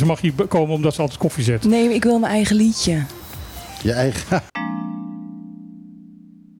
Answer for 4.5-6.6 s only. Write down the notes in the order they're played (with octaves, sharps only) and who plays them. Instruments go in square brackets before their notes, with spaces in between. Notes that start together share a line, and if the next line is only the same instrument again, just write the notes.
[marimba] F3 G#3 A#3 C4 D4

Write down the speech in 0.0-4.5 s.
mag hier komen omdat ze altijd koffie zet. Nee, ik wil mijn eigen liedje. Je eigen...